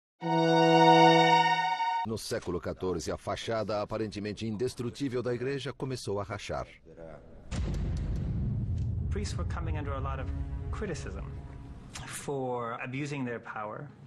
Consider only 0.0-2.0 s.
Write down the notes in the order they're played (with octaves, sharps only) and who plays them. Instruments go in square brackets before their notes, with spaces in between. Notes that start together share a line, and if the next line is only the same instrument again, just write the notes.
[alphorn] E3 [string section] F#5 A#5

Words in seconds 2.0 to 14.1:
no século XIV, a fachada aparentemente indestrutível da igreja começou a rachar. Priests were coming under a lot of criticism for abusing their power.